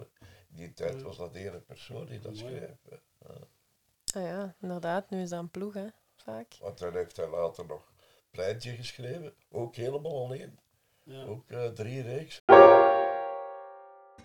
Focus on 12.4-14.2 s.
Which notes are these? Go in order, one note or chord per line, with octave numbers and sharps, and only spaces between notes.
F4 G4 A#4 C5 C#5 D6